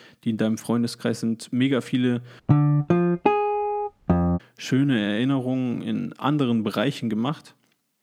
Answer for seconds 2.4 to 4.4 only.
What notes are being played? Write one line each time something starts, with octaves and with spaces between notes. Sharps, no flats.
D3
F3
G#4
F2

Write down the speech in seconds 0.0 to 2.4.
die in deinem Freundeskreis sind, mega viele